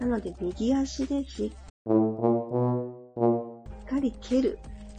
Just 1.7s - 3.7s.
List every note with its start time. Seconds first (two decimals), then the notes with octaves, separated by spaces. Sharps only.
1.87 A2
2.19 A#2
2.51 B2
3.17 A#2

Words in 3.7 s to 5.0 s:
っかり蹴る。